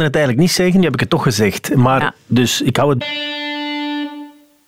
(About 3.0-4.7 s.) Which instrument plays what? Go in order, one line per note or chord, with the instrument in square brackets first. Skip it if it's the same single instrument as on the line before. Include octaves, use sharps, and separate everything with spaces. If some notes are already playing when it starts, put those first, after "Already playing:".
[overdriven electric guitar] D4